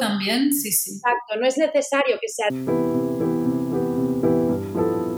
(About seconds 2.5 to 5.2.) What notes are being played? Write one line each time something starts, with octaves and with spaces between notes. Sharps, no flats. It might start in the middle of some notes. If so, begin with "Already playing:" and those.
Already playing: C3
E3 B3 E4 G4
C3
E3 B3 E4 G4
C3
E3 B3 E4 G4
C3
E3 B3 E4 G4
G2
F3 B3 E4 A4